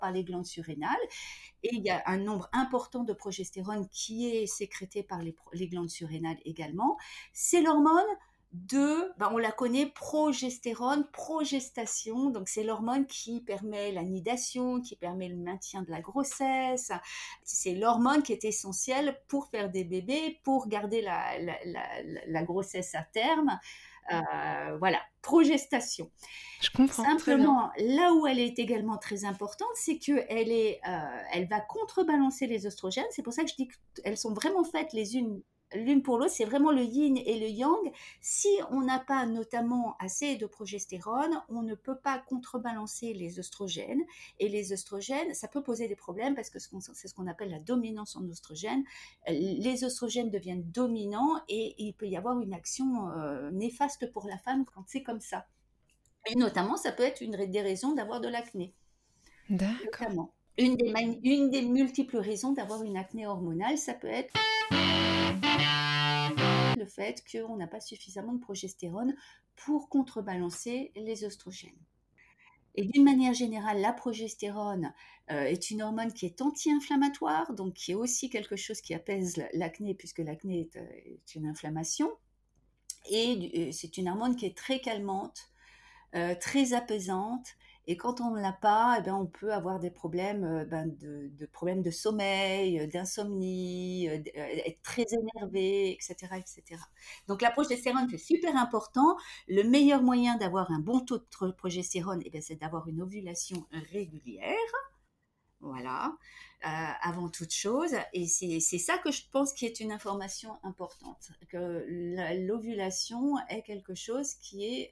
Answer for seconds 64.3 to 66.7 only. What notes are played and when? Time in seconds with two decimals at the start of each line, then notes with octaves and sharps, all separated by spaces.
64.36 A4
64.71 F#2 E4
65.43 D4 F4
65.58 D3
66.38 C2 C3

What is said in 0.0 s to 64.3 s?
par les glandes surrénales. Et il y a un nombre important de progestérone qui est sécrété par les, les glandes surrénales également. C'est l'hormone de, ben on la connaît, progestérone, progestation. Donc c'est l'hormone qui permet la nidation, qui permet le maintien de la grossesse. C'est l'hormone qui est essentielle pour faire des bébés, pour garder la, la, la, grossesse à terme. Euh, voilà, progestation. Je comprends. Simplement, là où elle est également très importante, c'est que elle est, euh, elle va contrebalancer les oestrogènes. C'est pour ça que je dis qu'elles sont vraiment faites les unes l'une pour l'autre, c'est vraiment le yin et le yang. Si on n'a pas notamment assez de progestérone, on ne peut pas contrebalancer les oestrogènes. Et les oestrogènes, ça peut poser des problèmes parce que c'est ce qu'on appelle la dominance en oestrogènes. Les oestrogènes deviennent dominants et il peut y avoir une action euh, néfaste pour la femme quand c'est comme ça. Et notamment, ça peut être une des raisons d'avoir de l'acné. D'accord une des, multiples raisons d'avoir une acné hormonale, ça peut être